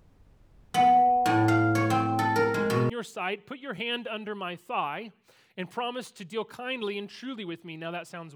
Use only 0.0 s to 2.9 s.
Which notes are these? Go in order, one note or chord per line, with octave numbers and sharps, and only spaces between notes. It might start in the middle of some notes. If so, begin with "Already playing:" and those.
B3
A2
F5
C#5
C4
A4
A#4
G#3
B2